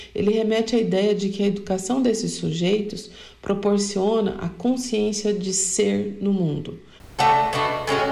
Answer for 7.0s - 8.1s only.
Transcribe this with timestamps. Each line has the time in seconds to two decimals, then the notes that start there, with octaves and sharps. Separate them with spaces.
7.19 A3 D4 F#4 A4
7.53 B2 A3 D4 F#4
7.87 A2 G#3 C#4 F#4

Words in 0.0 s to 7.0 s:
ele remete à ideia de que a educação desses sujeitos proporciona a consciência de ser no mundo,